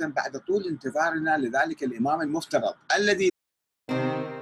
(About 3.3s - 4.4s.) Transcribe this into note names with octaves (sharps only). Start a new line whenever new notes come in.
C3 D#3 C4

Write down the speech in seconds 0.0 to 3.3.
بعد طول انتظارنا لذلك الإمام المفترض الذي